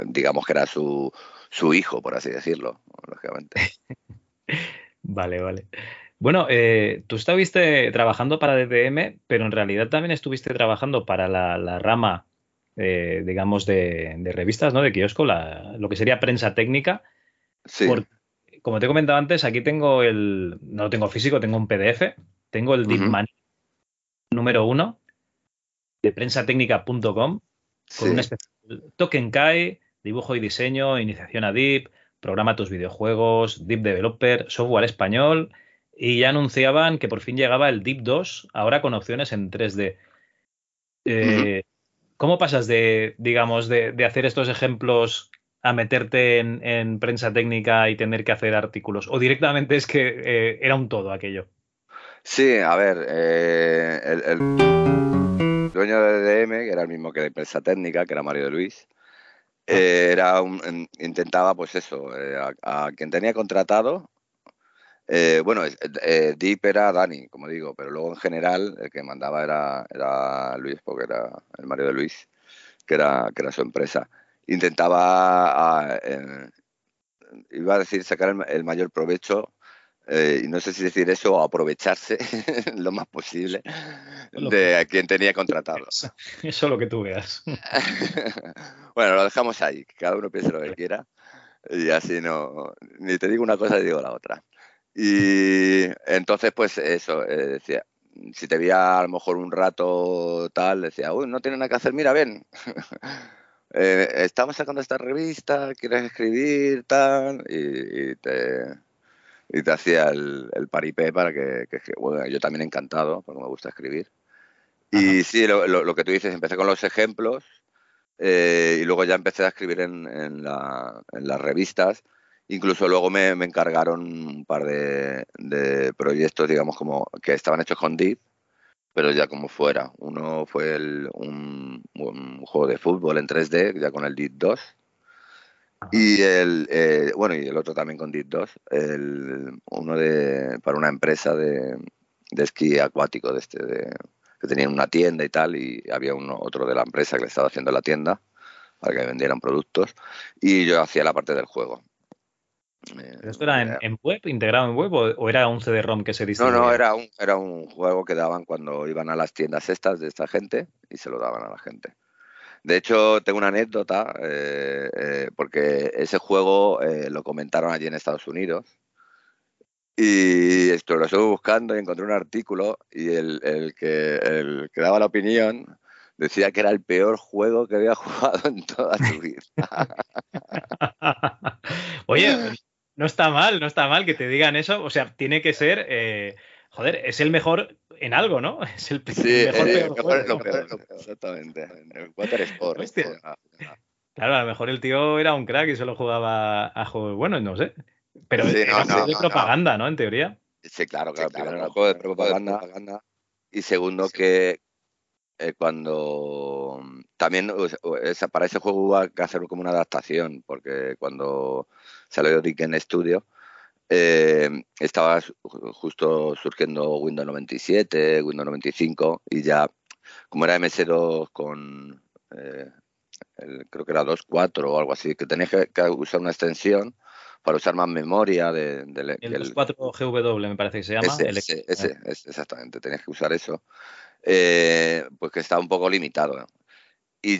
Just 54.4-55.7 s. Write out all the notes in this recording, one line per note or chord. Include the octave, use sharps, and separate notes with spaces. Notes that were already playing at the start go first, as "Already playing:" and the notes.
Already playing: C#3
E2 G4
C#3
F#2
E3